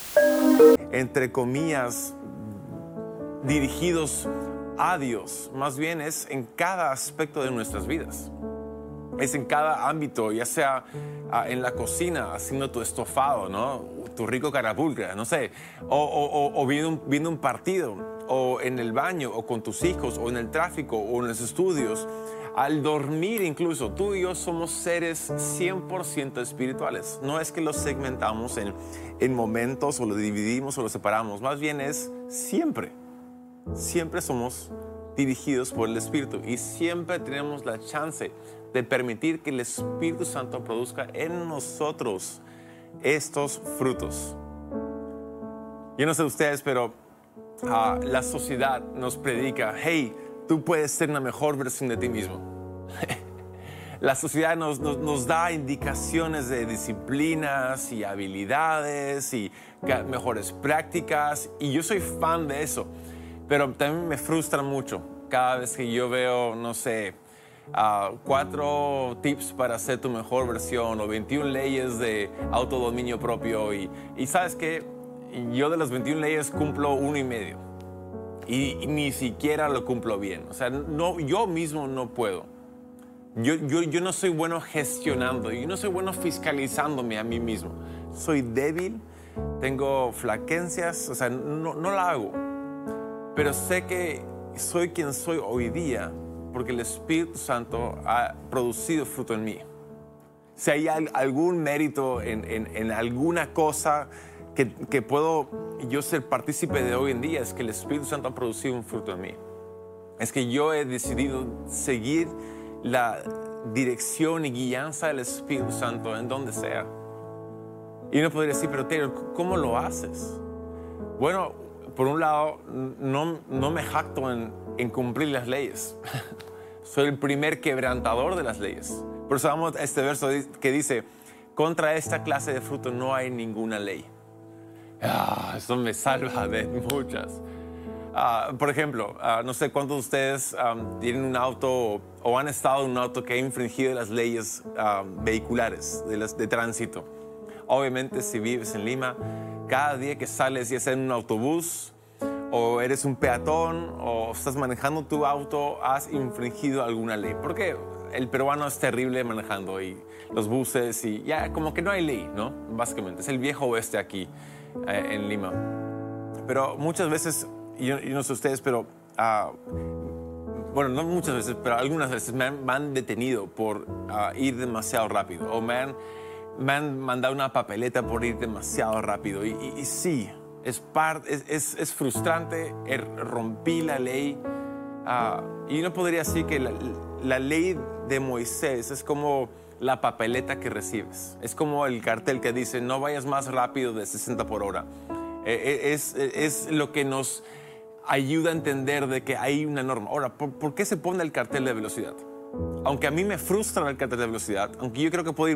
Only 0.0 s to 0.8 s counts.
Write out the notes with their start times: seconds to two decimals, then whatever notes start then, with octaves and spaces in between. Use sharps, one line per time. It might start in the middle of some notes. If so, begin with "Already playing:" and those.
0.16 C4 D#4 D5
0.59 A#4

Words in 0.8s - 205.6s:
entre comillas, dirigidos a Dios, más bien es en cada aspecto de nuestras vidas. Es en cada ámbito, ya sea en la cocina haciendo tu estofado, ¿no? Tu rico carapulcra, no sé, o, viendo, un, viendo un partido, o en el baño, o con tus hijos, o en el tráfico, o en los estudios. Al dormir incluso, tú y yo somos seres 100% espirituales. No es que los segmentamos en, en momentos o lo dividimos o lo separamos, más bien es siempre siempre somos dirigidos por el Espíritu y siempre tenemos la chance de permitir que el Espíritu Santo produzca en nosotros estos frutos. Yo no sé ustedes, pero la sociedad nos predica, hey, tú puedes ser una mejor versión de ti mismo. la sociedad nos, da indicaciones de disciplinas y habilidades y mejores prácticas y yo soy fan de eso. Pero también me frustra mucho cada vez que yo veo, no sé, cuatro tips para ser tu mejor versión o 21 leyes de autodominio propio. Y, y sabes que yo de las 21 leyes cumplo uno y medio. Y, ni siquiera lo cumplo bien. O sea, no, yo mismo no puedo. Yo, yo, yo no soy bueno gestionando, yo no soy bueno fiscalizándome a mí mismo. Soy débil, tengo flaquencias, o sea, no, no la hago. Pero sé que soy quien soy hoy día porque el Espíritu Santo ha producido fruto en mí. Si hay algún mérito en, alguna cosa que, puedo yo ser partícipe de hoy en día, es que el Espíritu Santo ha producido un fruto en mí. Es que yo he decidido seguir la dirección y guianza del Espíritu Santo en donde sea. Y uno podría decir, pero Taylor, ¿cómo lo haces? Bueno, por un lado, no, no me jacto en, en, cumplir las leyes. Soy el primer quebrantador de las leyes. Por eso vamos a este verso que dice, contra esta clase de fruto no hay ninguna ley. Ah, eso me salva de muchas. Ah, por ejemplo, ah, no sé cuántos de ustedes tienen un auto o han estado en un auto que ha infringido las leyes vehiculares de, las, de tránsito Obviamente si vives en Lima, cada día que sales, ya sea en un autobús, o eres un peatón, o estás manejando tu auto, has infringido alguna ley. Porque el peruano es terrible manejando y los buses y ya como que no hay ley, ¿no? Básicamente, es el viejo oeste aquí eh, en Lima. Pero muchas veces, y yo, no sé ustedes, pero... ah, bueno, no muchas veces, pero algunas veces me han, me han detenido por ah, ir demasiado rápido o me han, me han mandado una papeleta por ir demasiado rápido. Y, y- y sí, es, par- es, es- es frustrante, er- rompí la ley. Ah, y no podría decir que la, la ley de Moisés es como la papeleta que recibes. Es como el cartel que dice no vayas más rápido de 60 por hora. Eh, eh, es, es lo que nos ayuda a entender de que hay una norma. Ahora, ¿por, por qué se pone el cartel de velocidad? Aunque a mí me frustra el cartel de velocidad, aunque yo creo que puedo ir